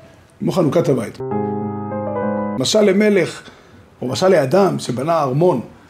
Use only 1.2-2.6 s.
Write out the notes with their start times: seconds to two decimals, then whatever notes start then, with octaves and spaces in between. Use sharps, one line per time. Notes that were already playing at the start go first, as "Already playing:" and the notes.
Already playing: C3
1.31 G#2 G#4
1.62 G#2
1.91 G#2 C5
2.07 D5
2.15 B4
2.22 G#2 C5
2.37 B5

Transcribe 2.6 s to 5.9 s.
משל למלך, או משל לאדם שבנה ארמון,